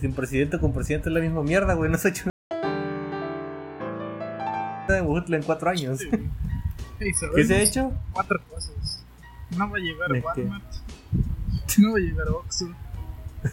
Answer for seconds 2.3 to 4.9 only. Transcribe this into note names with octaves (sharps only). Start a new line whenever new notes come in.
E4
E2 D3 G3 G4
G4
E4
A2 E3 G3 C5
D5
E5
G5
A5
G5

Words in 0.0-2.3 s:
sin presidente con presidente, es la misma mierda, güey. No se ha hecho